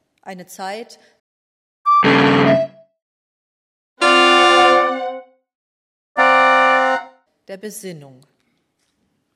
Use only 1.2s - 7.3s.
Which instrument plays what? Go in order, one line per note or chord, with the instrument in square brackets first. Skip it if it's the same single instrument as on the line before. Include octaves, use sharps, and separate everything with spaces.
[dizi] D6
[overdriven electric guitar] G2 C#3 [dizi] A4
[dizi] E5
[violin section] C4 F#5 [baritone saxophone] F4 [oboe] D5
[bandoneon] C4 [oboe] D5 [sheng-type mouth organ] F5 F#5 A#5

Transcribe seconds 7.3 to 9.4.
der Besinnung.